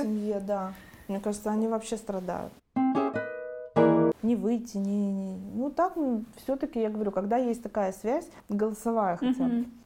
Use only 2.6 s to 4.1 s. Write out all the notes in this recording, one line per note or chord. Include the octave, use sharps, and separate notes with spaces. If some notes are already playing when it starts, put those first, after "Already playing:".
C4
C#4 G4 G#4 C5 E5
B4 D#5
D#2 E3 G#4 A#4 B4 D5